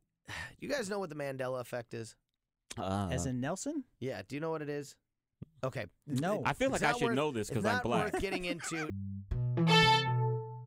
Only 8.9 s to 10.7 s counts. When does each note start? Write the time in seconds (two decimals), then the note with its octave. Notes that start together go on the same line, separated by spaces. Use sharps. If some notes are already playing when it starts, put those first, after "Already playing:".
Already playing: G2
9.31 B2
9.57 E3
9.69 A4
9.82 C3
10.07 B2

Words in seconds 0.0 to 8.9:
you guys know what the Mandela effect is? Uh, As in Nelson? Yeah. Do you know what it is? Okay. No. I feel like I should worth- know this because I'm not black. worth getting into.